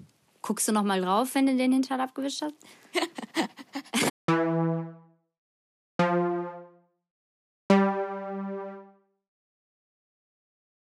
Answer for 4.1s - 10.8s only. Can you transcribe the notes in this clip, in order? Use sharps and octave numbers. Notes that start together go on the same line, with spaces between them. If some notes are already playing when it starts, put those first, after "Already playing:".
E3
F3
G3